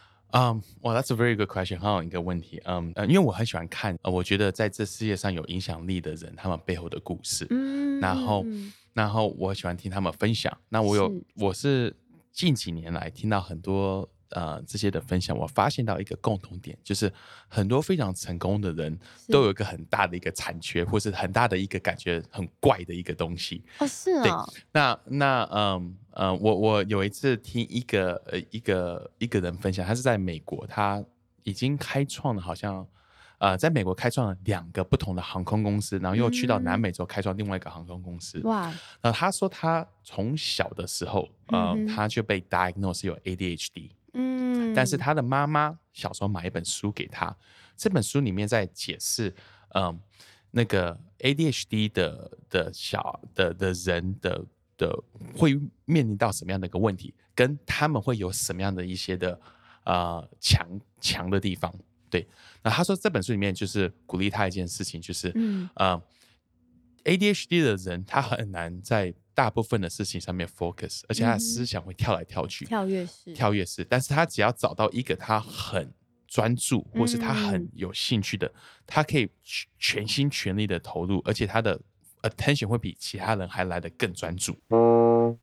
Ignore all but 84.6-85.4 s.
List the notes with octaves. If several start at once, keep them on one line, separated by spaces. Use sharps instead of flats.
A#2